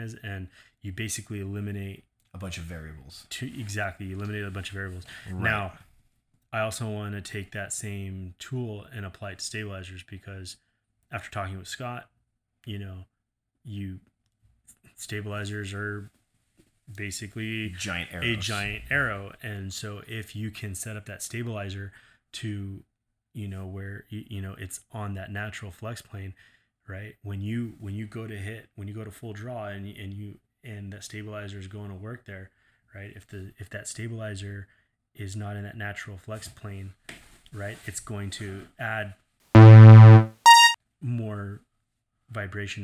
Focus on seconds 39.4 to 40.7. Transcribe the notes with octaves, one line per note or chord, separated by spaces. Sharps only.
A2
A#5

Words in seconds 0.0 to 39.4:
is, and you basically eliminate A bunch of variables. to exactly you eliminate a bunch of variables. Right. Now, I also want to take that same tool and apply it to stabilizers because after talking with Scott, you know, you stabilizers are basically Giant arrows. a giant arrow. And so if you can set up that stabilizer to you know where you, you know it's on that natural flex plane right? When you when you go to hit when you go to full draw and you- and you and that stabilizer is going to work there right? If the if that stabilizer is not in that natural flex plane right it's going to add